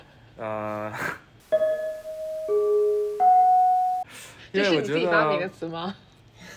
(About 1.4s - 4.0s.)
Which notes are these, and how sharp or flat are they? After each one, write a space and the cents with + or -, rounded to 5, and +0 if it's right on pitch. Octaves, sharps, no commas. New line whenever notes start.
D#5 +20
G#4 +10
F#5 -10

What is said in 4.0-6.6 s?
因为我觉得己发明的词吗？